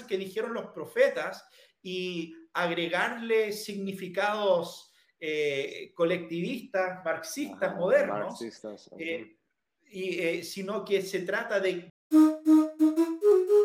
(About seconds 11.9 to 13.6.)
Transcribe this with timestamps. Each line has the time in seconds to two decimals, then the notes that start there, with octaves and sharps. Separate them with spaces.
12.12 D#4
12.46 D#4
12.80 D#4
12.97 E4
13.22 G#4
13.32 F#4
13.48 G#4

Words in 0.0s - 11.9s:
que dijeron los profetas y agregarle significados eh, colectivistas, marxistas, modernos, eh, y, eh, sino que se trata de